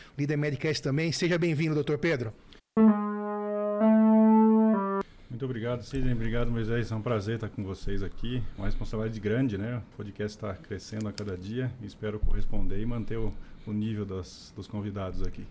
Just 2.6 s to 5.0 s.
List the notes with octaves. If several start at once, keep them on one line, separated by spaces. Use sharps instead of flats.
A3
G#3
A3
G3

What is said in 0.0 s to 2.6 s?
Líder Medicast também. Seja bem-vindo, doutor Pedro.